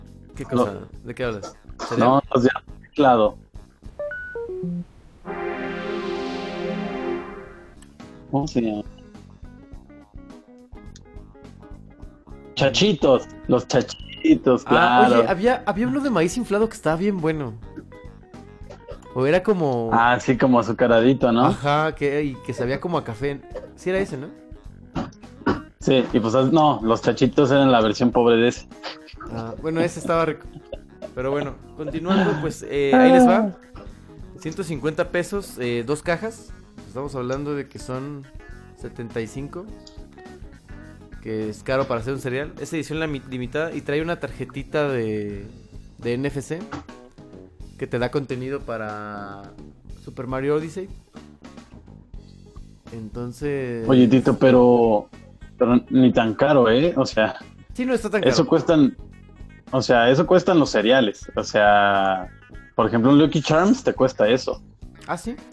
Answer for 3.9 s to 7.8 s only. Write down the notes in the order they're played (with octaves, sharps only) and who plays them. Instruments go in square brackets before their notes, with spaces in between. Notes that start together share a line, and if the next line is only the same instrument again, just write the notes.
[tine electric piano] D5
F#6
A#4
F#4
F3
[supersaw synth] F3 G3 G#3 C4 F4 G4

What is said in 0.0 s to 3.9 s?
¿Qué cosa? ¿De qué hablas? ¿Cereal? No, los de teclado.